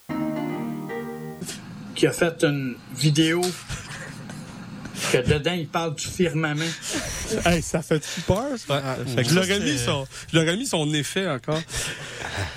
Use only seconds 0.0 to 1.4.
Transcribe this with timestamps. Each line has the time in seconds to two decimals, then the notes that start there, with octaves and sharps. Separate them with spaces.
0.09 D#2 C4 D#4
0.36 D4 F4
0.49 D#3 G3 A#3
0.89 D#2 G4 A#4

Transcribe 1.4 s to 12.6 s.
qui a fait une vidéo que dedans, il parle du firmament. Hey, ça fait peur, ça? Fait que je, l'aurais mis son, je l'aurais mis son effet encore